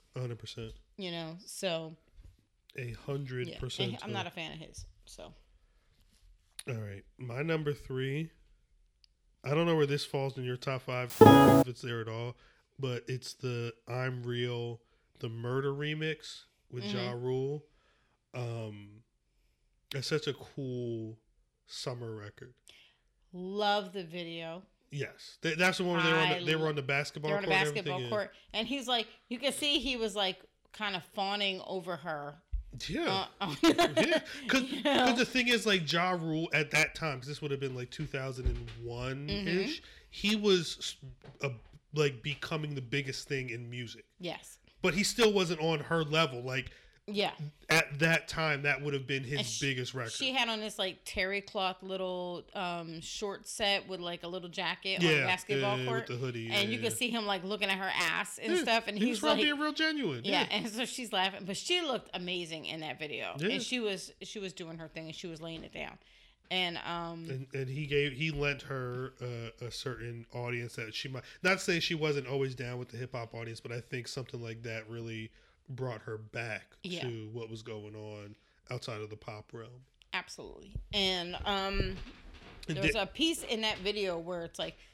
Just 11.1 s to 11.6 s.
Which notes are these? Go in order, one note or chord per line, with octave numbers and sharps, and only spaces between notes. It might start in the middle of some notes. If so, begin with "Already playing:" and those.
A4
E2 C#3 E3 G#4
G#4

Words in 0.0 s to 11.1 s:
hundred percent, you know. So, a hundred yeah. percent. I'm not a fan of his. So, All right, my number three. I don't know where this falls in your top five.